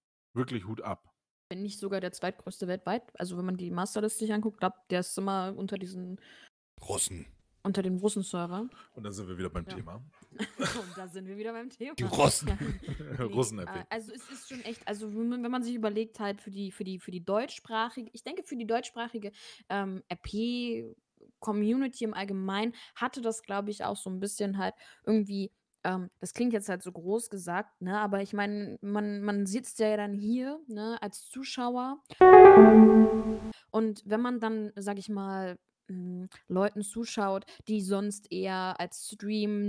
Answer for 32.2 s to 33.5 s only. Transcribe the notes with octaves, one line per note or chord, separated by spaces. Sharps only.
F#4
G#4
G4
A3